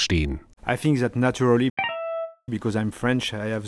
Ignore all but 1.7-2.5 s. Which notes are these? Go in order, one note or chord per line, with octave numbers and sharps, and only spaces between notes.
G5
A#5
E5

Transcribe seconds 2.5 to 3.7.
because I'm French, I have